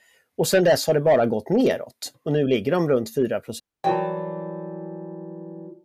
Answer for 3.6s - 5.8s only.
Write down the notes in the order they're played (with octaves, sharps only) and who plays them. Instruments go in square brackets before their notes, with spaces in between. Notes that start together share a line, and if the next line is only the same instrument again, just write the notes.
[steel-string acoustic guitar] E3 F#3 G3 [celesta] F#4 A#4 A5 [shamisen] G5